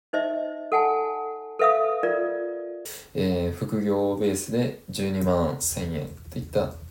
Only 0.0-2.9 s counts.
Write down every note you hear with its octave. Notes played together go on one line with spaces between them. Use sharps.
D#4 C5 D#5 E5
A4 F#5 G#5 A5
A4 B4 E5 F5 D#6
F4 A#4 D5